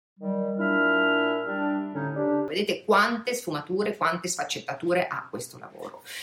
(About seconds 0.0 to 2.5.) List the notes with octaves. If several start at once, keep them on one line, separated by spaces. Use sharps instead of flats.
D#3 F#3 G3
A#2 D4 E4 E5 F6
G3 D4
A2 D3 C#4 D#4
D4 G4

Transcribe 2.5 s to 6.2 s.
Vedete quante sfumature, quante sfaccettature ha questo lavoro.